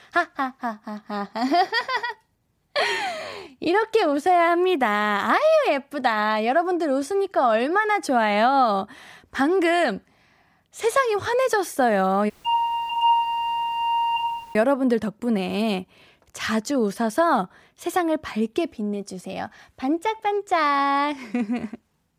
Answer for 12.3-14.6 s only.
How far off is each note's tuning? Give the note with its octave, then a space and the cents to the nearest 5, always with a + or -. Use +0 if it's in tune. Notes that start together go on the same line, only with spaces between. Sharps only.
A#5 +0
A#5 +0